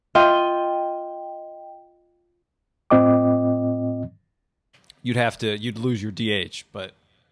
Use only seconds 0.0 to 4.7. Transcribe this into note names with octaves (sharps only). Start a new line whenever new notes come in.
F4 D#5 G5
A2 C4 F4 D#5 G5 D6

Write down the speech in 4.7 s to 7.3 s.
You'd have to you'd lose your DH, but